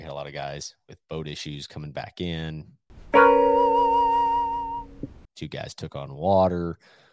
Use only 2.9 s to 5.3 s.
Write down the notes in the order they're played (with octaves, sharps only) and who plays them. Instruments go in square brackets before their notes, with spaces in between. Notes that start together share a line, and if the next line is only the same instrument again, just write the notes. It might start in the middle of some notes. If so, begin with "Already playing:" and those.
[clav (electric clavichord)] C#4 A#4 B4 [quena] A#5